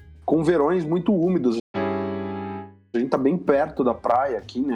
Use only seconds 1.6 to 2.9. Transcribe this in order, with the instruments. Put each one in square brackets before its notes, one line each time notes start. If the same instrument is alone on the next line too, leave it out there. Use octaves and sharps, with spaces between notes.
[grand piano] G2 G3 C#4 E4 G#4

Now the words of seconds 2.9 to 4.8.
A gente tá bem perto da praia aqui, né?